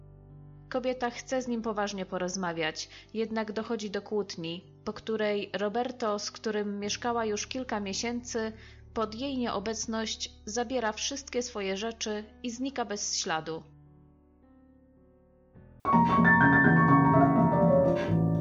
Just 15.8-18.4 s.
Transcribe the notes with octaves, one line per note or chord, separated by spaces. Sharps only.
C#6
F1 A#5
C#6
F1
A6
C#3 G6
A6
E2 G6
C#6
C#3 C#6
A#5
C#3 E5
F5
F1 E5
D5
F1
C#5
F3 D5
A1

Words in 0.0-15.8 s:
Kobieta chce z nim poważnie porozmawiać, jednak dochodzi do kłótni, po której Roberto, z którym mieszkała już kilka miesięcy, pod jej nieobecność zabiera wszystkie swoje rzeczy i znika bez śladu.